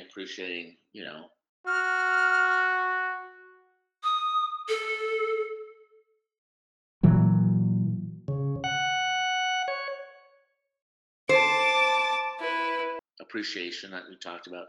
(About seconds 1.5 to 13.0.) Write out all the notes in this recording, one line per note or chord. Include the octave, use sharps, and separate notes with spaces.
F#4 F6
D#6
A4
A#2 E3 F#3
C#3
F#5
C#5
C5 A5 D6
E4 B4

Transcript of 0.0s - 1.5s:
appreciating, you know,